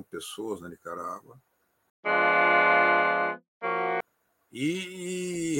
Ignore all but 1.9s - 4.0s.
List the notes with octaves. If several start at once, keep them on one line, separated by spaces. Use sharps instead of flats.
F3 G#3 B3 D4 F4
F3 A#3 C#4 F#4